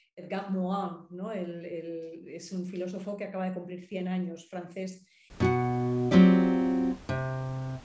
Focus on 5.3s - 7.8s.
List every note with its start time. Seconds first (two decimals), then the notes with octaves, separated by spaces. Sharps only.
5.40 B2 F#4 F#5
6.11 F#3 C4 F4 G4 D5
7.09 C3